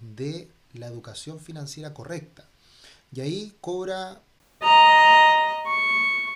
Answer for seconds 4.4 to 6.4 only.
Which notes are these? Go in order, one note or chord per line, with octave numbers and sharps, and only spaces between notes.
D#5 A#5
C#6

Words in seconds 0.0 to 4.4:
de la educación financiera correcta. Y ahí cobra